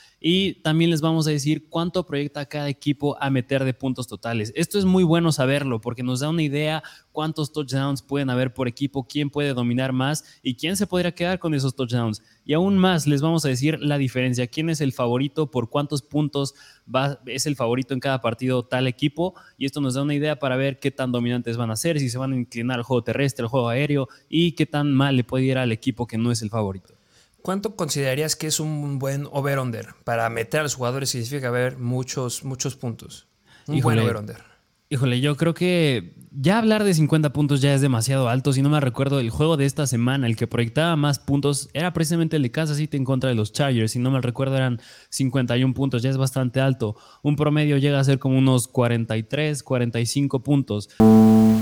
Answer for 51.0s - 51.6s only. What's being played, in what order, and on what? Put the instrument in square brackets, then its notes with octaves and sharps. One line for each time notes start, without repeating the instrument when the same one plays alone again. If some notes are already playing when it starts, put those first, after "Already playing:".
Already playing: [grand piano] A2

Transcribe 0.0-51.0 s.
Y también les vamos a decir cuánto proyecta cada equipo a meter de puntos totales. Esto es muy bueno saberlo porque nos da una idea cuántos touchdowns pueden haber por equipo, quién puede dominar más y quién se podría quedar con esos touchdowns. Y aún más les vamos a decir la diferencia, quién es el favorito, por cuántos puntos es el favorito en cada partido tal equipo. Y esto nos da una idea para ver qué tan dominantes van a ser, si se van a inclinar al juego terrestre, al juego aéreo y qué tan mal le puede ir al equipo que no es el favorito. ¿Cuánto considerarías que es un buen over-under para meter a los jugadores significa haber muchos, muchos puntos? Un buen over-under. Híjole, yo creo que ya hablar de 50 puntos ya es demasiado alto. Si no me recuerdo, el juego de esta semana, el que proyectaba más puntos, era precisamente el de Kansas City en contra de los Chargers. Si no me recuerdo, eran 51 puntos, ya es bastante alto. Un promedio llega a ser como unos 43, 45 puntos.